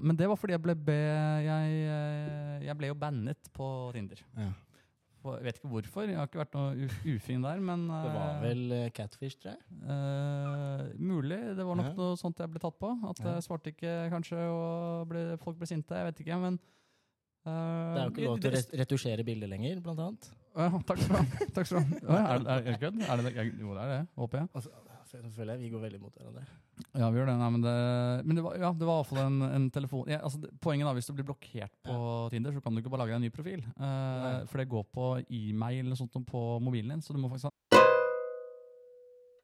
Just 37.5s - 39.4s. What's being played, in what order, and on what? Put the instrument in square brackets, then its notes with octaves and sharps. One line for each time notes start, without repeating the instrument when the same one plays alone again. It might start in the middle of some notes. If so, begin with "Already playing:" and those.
[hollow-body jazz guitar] B4 C5 D#5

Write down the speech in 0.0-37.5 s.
Men det var fordi jeg ble, be, jeg, eh, jeg ble jo bannet på Tinder. Ja. Jeg vet ikke hvorfor. Jeg har ikke vært noe ufin der, men Det var eh, vel eh, catfish, tror jeg. Uh, Mulig. Det var nok Ja. noe sånt jeg ble tatt på. At Ja. jeg svarte ikke, kanskje, og ble, folk ble sinte. Jeg vet ikke, men uh, Det er jo ikke lov til å retusjere bilder lenger, blant annet. Uh, takk skal du ha. Takk skal du ha. Er, er, er det kødd? Er? Jo, det er det. Håper jeg. Altså, så føler jeg vi går veldig mot hverandre. Ja, vi gjør det. Nei, men det, men det var, ja, det var i hvert fall en, en telefon ja, altså, Poenget da, Hvis du blir blokkert på Tinder, så kan du ikke bare lage deg en ny profil. Uh, for det går på e-mail eller sånt på mobilen din, så du må faktisk